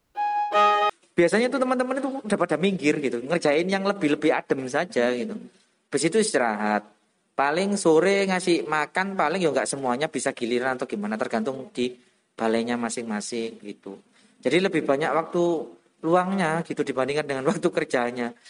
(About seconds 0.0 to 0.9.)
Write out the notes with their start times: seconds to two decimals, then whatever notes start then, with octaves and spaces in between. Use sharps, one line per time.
0.16 G#5
0.52 G#4 D#5